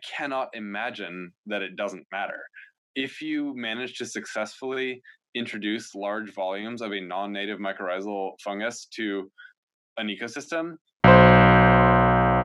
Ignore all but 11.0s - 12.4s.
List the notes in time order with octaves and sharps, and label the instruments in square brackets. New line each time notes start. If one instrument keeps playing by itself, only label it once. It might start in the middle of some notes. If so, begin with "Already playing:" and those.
[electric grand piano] B1 C5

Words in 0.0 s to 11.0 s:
cannot imagine that it doesn't matter. If you manage to successfully introduce large volumes of a non native mycorrhizal fungus to an ecosystem,